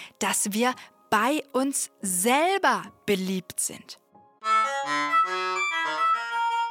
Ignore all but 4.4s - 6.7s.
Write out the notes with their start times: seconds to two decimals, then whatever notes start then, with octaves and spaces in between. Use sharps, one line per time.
4.44 A3
4.64 C#4
4.85 D3
5.08 E5
5.26 F#3
5.56 D6
5.71 E4
5.85 D#3
5.97 E5
6.13 A#3
6.31 A#4
6.50 A#4